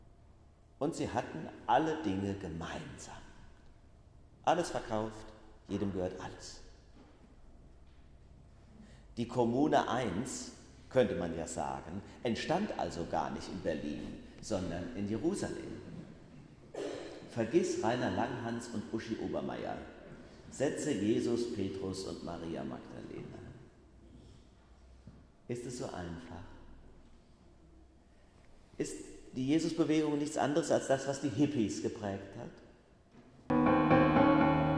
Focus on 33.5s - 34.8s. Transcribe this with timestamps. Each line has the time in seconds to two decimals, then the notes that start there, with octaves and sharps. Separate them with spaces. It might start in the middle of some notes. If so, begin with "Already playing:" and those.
Already playing: D#2 B3
33.66 D#2 C4
33.91 D#2 C4
34.16 D#2 C#4
34.41 D#2